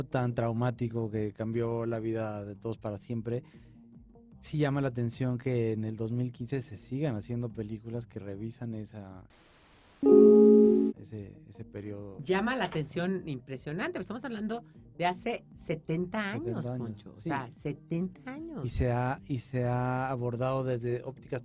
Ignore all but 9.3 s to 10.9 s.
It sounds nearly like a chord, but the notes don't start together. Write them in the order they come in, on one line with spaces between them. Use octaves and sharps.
C#4 G#4 F#4 A3